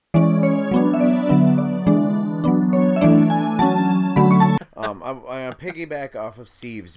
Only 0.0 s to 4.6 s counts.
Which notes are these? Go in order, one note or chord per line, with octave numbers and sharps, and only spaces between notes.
E3 G#3 C#4 D5
C#5
F#3 B3 D4
E5
D5
D3 F#3 B3 E5
D5
E3 G#3 D4
F#3 B3 D4
C#5
E5
E3 A3 D4 D5
G#5
F#3 C#4 A5
D3 F#3 A3 B5
C#6
A5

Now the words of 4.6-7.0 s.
Um, I'm, I'm gonna piggyback off of Steve's